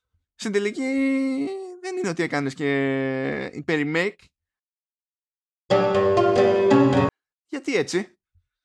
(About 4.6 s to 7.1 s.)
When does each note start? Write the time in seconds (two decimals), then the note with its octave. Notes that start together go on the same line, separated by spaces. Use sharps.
5.70 F#3 G3 D4
5.95 G2
6.17 F4
6.36 G3 B3
6.70 C3 C#4
6.93 F#2 C#3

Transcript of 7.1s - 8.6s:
γιατί έτσι;